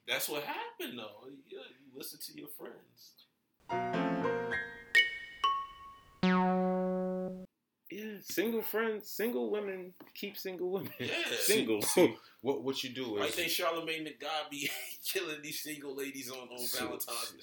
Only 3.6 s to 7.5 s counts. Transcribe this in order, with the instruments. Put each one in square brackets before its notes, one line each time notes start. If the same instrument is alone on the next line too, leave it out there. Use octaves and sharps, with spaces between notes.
[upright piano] B2 F#3 F5 A#5
E3 F3 A3 C4 C#4
B2 A#3 A#4 C5
G6 G#6 A#6 C7
[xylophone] A#6 C#7 F#7
C#6
[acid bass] F#3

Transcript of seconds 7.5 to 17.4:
Yeah, single friends, single women keep single women. Yeah. single. See, what what you do is I is think Charlemagne the God be killing these single ladies on, on see, Valentine's see, Day.